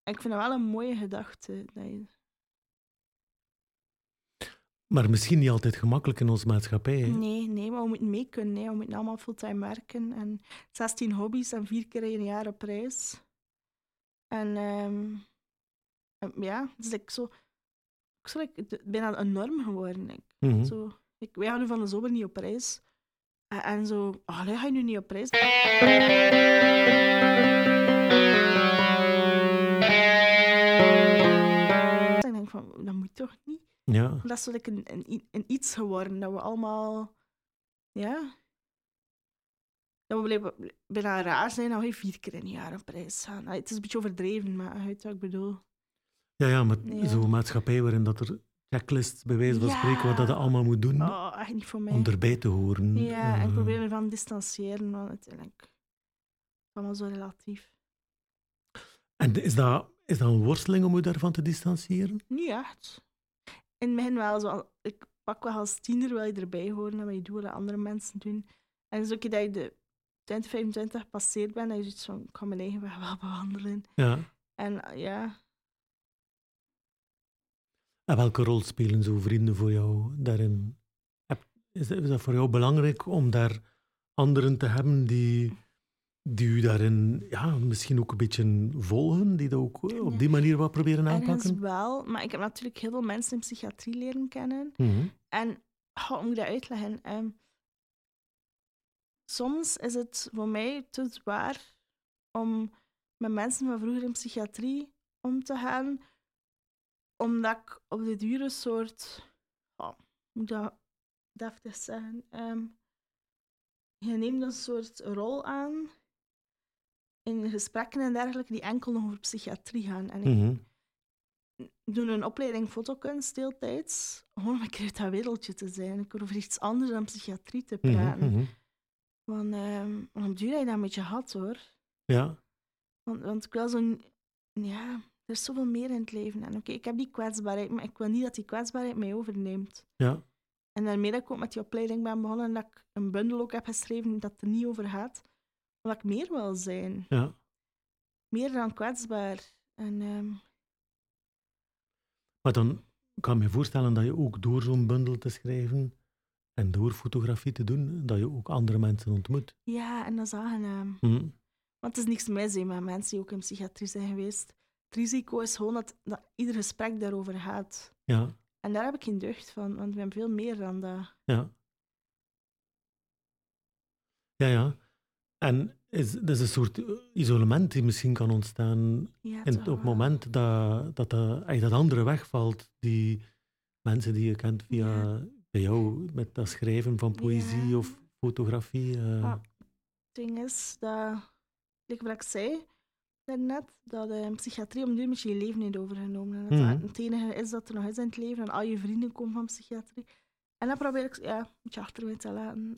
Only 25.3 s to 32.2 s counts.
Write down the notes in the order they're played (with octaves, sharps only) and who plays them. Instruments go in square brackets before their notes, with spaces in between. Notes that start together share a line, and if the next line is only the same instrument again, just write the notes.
[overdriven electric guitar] A#3
B3
A3
[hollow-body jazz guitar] B3
[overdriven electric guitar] G#3 [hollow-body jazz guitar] C4
[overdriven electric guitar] G#3
G3
[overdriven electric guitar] G3 [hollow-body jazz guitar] C4
[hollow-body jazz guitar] C4
B3
C4
C4
B3
C4
C4
C4
[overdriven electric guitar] F#3 [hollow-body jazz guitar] B3
[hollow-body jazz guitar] G#3
G3
G3
[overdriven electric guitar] A3
G#3
[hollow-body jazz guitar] F#3
F#3
F3
G3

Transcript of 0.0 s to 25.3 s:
En ik vind dat wel een mooie gedachte. Dat je, Maar misschien niet altijd gemakkelijk in onze maatschappij. hè. Nee, nee, maar we moeten mee kunnen. Hè. We moeten allemaal fulltime werken. En 16 hobby's en vier keer in een jaar op reis. En ehm, en ja, het is like zo, ik zo like, bijna een norm geworden. like. Mhm. Zo, ik, wij gaan nu van de zomer niet op reis. En, en zo, allee, ga je nu niet op reis?